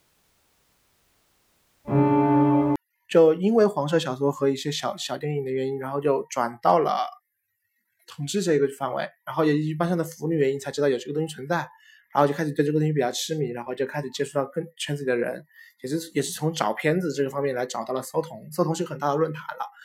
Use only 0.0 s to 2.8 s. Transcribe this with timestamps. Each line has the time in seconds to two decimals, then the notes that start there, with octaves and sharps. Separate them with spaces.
1.88 C#3 D4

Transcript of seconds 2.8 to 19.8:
就因为黄色小说和一些小小电影的原因，然后就转到了同志这个范围，然后也一般上的腐女原因才知道有这个东西存在。然后就开始对这个东西比较痴迷，然后就开始接触到更圈子里的人，也是也是从找片子这个方面来找到了搜童，搜童是很大的论坛了，